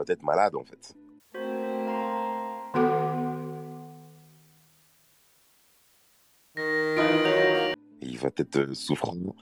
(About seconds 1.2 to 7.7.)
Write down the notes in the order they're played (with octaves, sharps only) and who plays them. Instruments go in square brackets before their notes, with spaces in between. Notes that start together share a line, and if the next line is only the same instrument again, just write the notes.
[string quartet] A3 A#3 C4 [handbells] F#4 C5
[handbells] F5 A#5 C6
[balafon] D#3 B3 F#4 A4 F#5 D6
[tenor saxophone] D#3 [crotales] A#6
[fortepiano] E3 D#4 F4 [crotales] D7 F#7
[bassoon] F#3 [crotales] G6 A#6 F7
[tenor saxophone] A#3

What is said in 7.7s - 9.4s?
Et il va être euh, souffrant.